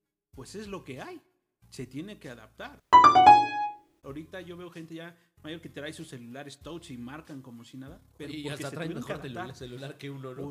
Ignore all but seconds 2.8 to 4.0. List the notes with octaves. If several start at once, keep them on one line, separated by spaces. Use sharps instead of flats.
B5
D6
F#5
G#5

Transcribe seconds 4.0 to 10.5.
Ahorita yo veo gente ya mayor que trae sus celulares touch y marcan como si nada. Pero y hasta traen que mejor celular, celular que uno, ¿no?